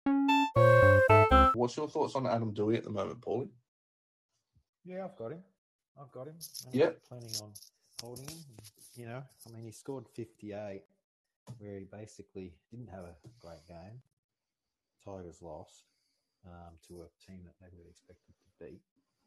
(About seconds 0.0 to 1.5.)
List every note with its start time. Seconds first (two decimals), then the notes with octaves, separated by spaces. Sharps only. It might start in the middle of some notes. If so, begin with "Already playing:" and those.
0.06 C#4
0.29 A5
0.56 A#2 C5 C#5
0.82 G2
1.09 G#2 A4 E5
1.31 C#2 C4 E6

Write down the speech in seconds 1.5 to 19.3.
What's your thoughts on Adam Doueihi at the moment, Paulie? Yeah, I've got him. I've got him. I'm Yep. planning on holding him. You know, I mean, he scored 58, where he basically didn't have a great game. Tigers lost um, to a team that they would expected to beat.